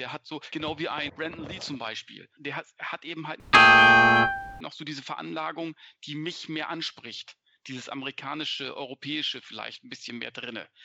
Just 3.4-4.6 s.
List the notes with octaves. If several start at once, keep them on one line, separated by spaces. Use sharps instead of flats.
A#2 A3 G#4 G5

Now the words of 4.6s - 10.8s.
noch so diese Veranlagung, die mich mehr anspricht. Dieses amerikanische, europäische vielleicht ein bisschen mehr drinne.